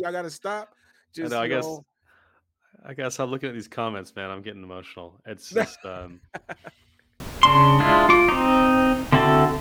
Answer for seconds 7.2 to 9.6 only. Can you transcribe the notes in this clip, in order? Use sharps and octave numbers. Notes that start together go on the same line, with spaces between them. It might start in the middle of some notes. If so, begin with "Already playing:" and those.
C#3 D4 C6
G#3 D4 E4 F4
F4 D6
C4 D#4
D3 C4 E4 F#4 A4